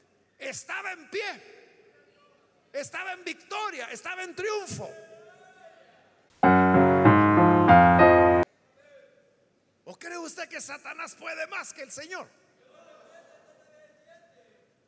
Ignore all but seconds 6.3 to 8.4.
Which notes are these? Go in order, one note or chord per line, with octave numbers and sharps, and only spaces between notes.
F#2 F#5
C#3 F#3
G#2
F3
F2 F5
F3 D#5